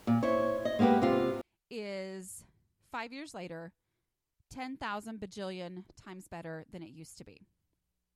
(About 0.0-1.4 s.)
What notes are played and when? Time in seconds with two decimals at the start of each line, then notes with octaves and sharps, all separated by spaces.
0.07 A#2
0.23 E4 C5 C#5
0.65 D#5
0.79 G#3 A#3 B3 G4 B4
1.02 C3 F4